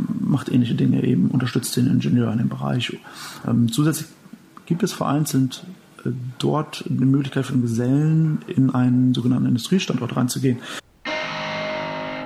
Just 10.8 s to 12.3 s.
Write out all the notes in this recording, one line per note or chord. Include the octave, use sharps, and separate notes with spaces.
C4 D#4